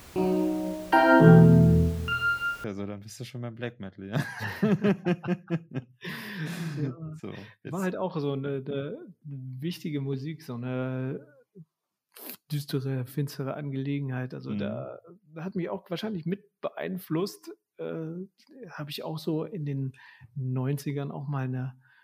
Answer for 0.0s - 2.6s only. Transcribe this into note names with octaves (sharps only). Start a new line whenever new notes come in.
F#3 D#4
C4 E4 G5 A#5 F6 G6
E2 B2 A3
F6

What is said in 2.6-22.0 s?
Also dann bist du schon beim Black Metal, ja. ja. So, War halt auch so eine, eine, wichtige Musik, so eine düstere, finstere Angelegenheit. Also mhm. da, hat mich auch wahrscheinlich mit beeinflusst. Äh, Habe ich auch so in den 90ern auch mal eine